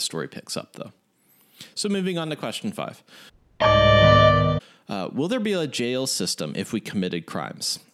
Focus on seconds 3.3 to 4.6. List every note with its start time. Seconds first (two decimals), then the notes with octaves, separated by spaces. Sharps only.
3.62 C2 G#2 D5 D#5
4.01 D#3 B3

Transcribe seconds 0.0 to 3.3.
story picks up, though. So moving on to question five.